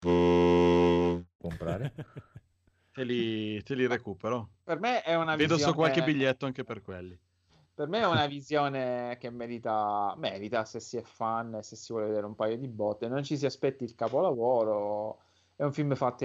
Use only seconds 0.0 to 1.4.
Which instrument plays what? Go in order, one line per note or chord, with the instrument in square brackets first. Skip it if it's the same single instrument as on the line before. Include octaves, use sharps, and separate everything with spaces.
[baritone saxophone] F2